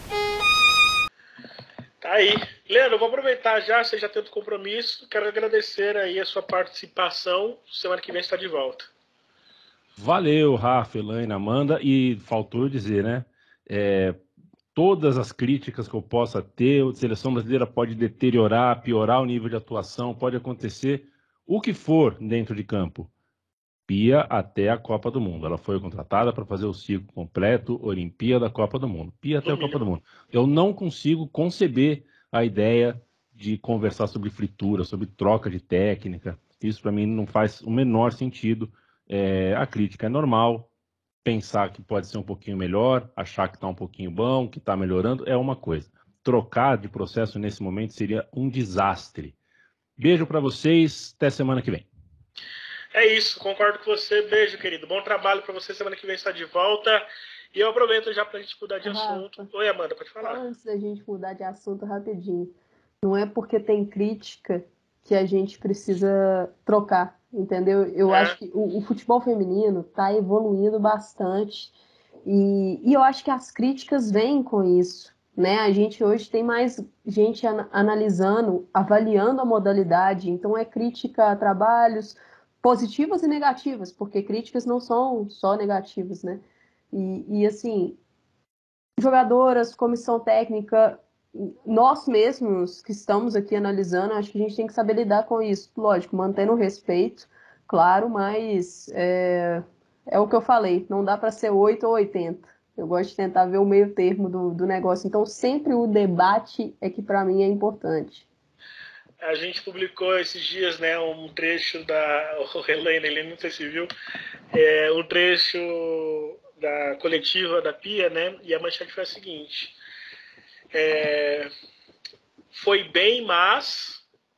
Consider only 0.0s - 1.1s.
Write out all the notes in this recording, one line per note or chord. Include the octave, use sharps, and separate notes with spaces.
G#4
D#6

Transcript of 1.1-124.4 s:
Tá aí. Leandro, vou aproveitar já, você já tem outro compromisso. Quero agradecer aí a sua participação. Semana que vem está de volta. Valeu, Rafa, Elaine, Amanda. E faltou dizer, né? É, todas as críticas que eu possa ter, a seleção brasileira pode deteriorar, piorar o nível de atuação, pode acontecer o que for dentro de campo. Pia até a Copa do Mundo. Ela foi contratada para fazer o ciclo completo Olimpíada Copa do Mundo. Pia até a Copa do Mundo. Eu não consigo conceber a ideia de conversar sobre fritura, sobre troca de técnica. Isso para mim não faz o menor sentido. É, a crítica é normal. Pensar que pode ser um pouquinho melhor, achar que está um pouquinho bom, que está melhorando, é uma coisa. Trocar de processo nesse momento seria um desastre. Beijo para vocês, até semana que vem. É isso, concordo com você. Beijo, querido. Bom trabalho para você. Semana que vem está de volta. E eu aproveito já para a gente mudar de Rafa, assunto. Oi, Amanda, pode falar. Antes da gente mudar de assunto rapidinho, não é porque tem crítica que a gente precisa trocar, entendeu? Eu é. acho que o, o futebol feminino está evoluindo bastante e, e eu acho que as críticas vêm com isso. Né? A gente hoje tem mais gente an analisando, avaliando a modalidade, então é crítica a trabalhos, positivas e negativas, porque críticas não são só negativas, né? E, e assim, jogadoras, comissão técnica, nós mesmos que estamos aqui analisando, acho que a gente tem que saber lidar com isso. Lógico, mantendo o respeito, claro, mas é, é o que eu falei, não dá para ser 8 ou 80. Eu gosto de tentar ver o meio termo do, do negócio. Então, sempre o debate é que para mim é importante a gente publicou esses dias né, um trecho da. O Helene, ele não sei se viu, é, um trecho da coletiva da Pia, né? E a manchete foi a seguinte: é, foi bem, mas